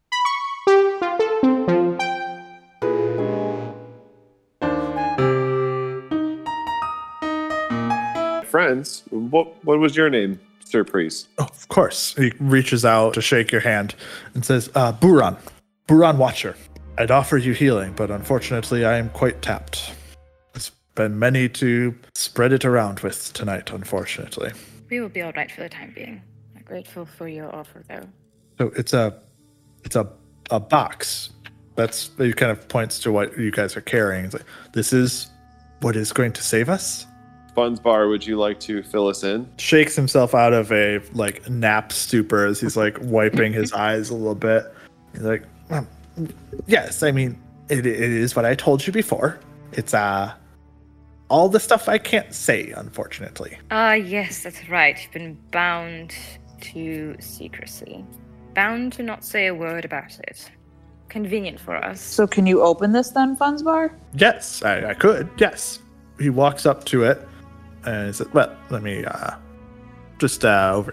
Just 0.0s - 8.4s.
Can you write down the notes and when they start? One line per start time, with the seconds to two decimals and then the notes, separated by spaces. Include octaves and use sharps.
0.12 B5
0.25 C#6
0.67 G4
1.02 F4
1.19 A4
1.43 C4
1.68 F3
1.99 G5
2.82 A#2 E4 F4 G#4 A4 B4
3.18 G#3 C#4 D4 G4 G#5
4.62 D#2 D4 C5
4.96 G#5
5.18 C3 G4
6.11 D#4
6.46 A#5
6.67 A#5
6.82 D#6
7.22 D#4
7.50 D#5
7.70 A#2
7.90 G#5
8.15 E4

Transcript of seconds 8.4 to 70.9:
friends. What, what was your name, Sir Priest? Oh, of course. He reaches out to shake your hand and says, uh, Buran, Buran Watcher. I'd offer you healing, but unfortunately I am quite tapped. It's been many to spread it around with tonight, unfortunately. We will be all right for the time being. I'm grateful for your offer, though. So it's a it's a a box That's he kind of points to what you guys are carrying. It's like this is what is going to save us. Funsbar, would you like to fill us in? Shakes himself out of a like nap stupor as he's like wiping his eyes a little bit. He's like, "Um, yes, I mean it, it is what I told you before. It's uh all the stuff I can't say, unfortunately. Ah, yes, that's right. You've been bound to secrecy. Bound to not say a word about it. Convenient for us. So can you open this then, Funsbar? Yes, I, I could. Yes. He walks up to it and he says, Well, let me uh, just uh, over